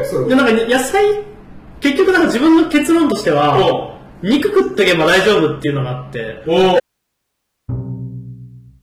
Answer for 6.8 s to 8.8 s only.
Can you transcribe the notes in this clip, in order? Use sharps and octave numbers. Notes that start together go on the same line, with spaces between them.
B1 C3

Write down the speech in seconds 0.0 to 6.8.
で、なんか野菜、結局なんか自分の結論としては、肉食ってけば大丈夫っていうのがあって、